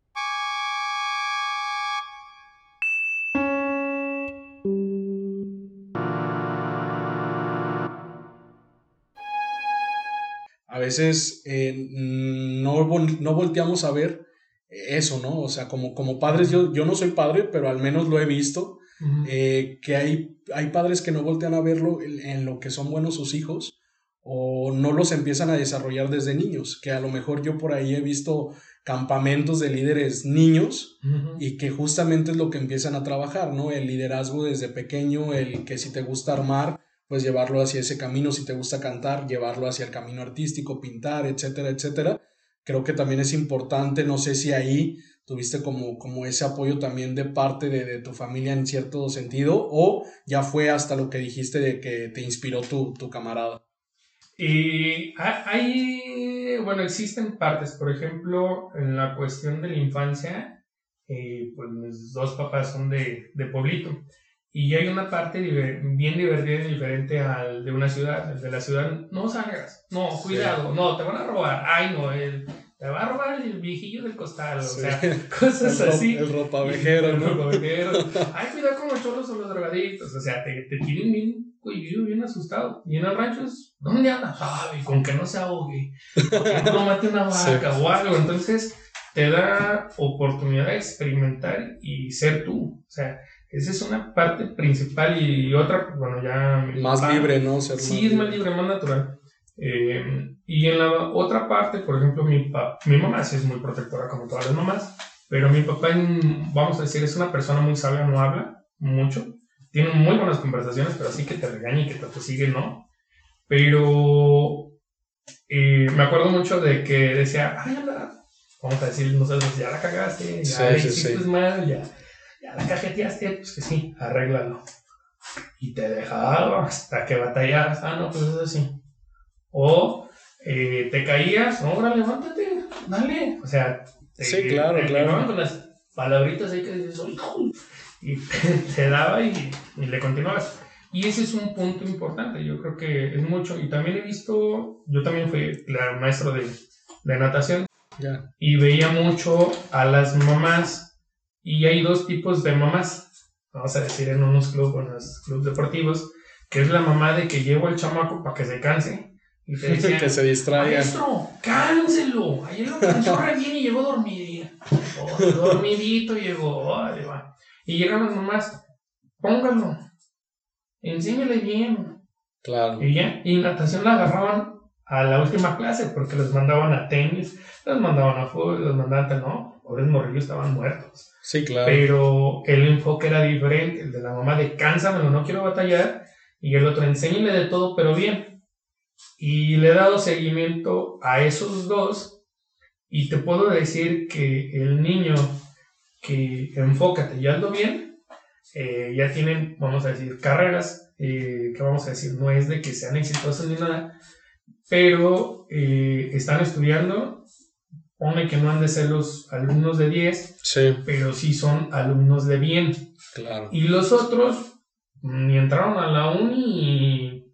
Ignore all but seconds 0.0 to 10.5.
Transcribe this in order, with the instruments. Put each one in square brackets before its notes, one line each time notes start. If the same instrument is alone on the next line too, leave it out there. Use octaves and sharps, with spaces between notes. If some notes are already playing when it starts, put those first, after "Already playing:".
[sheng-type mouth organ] G#5 C#6 D6
[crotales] E7
[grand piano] C#4
[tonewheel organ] G3
[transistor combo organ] A#2 D3 E3 F4 F#4
[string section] G#5